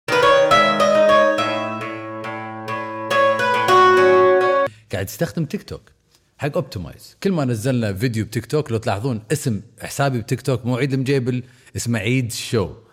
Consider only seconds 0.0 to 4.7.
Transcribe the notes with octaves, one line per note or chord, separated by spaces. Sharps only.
D#3 B4
C#5
G#3 E5
D#5
D#4
C#5
A2 E5
A2
A2
A2
A2 C#5
B4
A2
F#4
C#4
C#4